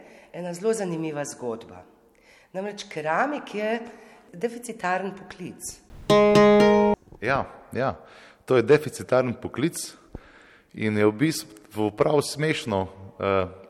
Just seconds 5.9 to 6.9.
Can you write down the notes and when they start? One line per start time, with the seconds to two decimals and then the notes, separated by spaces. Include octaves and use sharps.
6.10 G#3
6.35 G#3
6.60 A#4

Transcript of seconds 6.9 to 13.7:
Ja, ja, to je deficitaren poklic in je v bistvu prav smešno, uh,